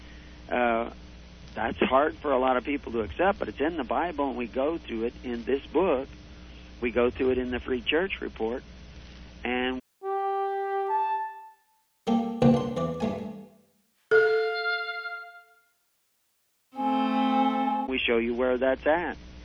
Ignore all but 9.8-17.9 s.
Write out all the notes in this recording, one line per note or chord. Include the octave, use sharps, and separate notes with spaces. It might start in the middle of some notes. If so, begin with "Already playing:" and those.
G4
A5
G3 A#3 G4 A4
A#1 G2 C#3 A#3 B4 G5
D4 C6
E2 E3 D5
G2 A3 G#5
A4 F5
A3 C4 G#5